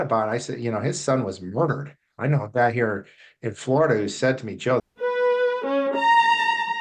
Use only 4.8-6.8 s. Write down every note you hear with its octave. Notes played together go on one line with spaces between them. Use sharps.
B4
C#4
A#5